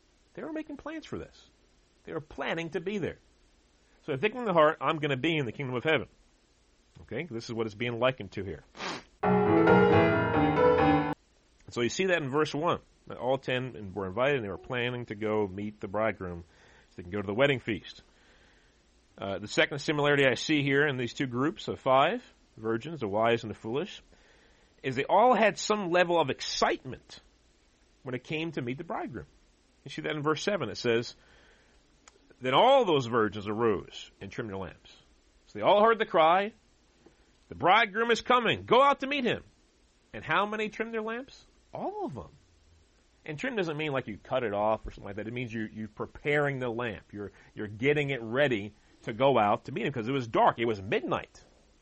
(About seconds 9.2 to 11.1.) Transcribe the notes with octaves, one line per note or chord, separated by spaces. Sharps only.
B1 F#4 G#4
A2 E3
A4
B1 G#4 A#4
A2 E3
F1
D#2 D3
F1 A4 B4
D#2 D3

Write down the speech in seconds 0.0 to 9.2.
They were making plans for this. They were planning to be there. So thinking in the heart, I'm going to be in the kingdom of heaven. Okay, this is what it's being likened to here.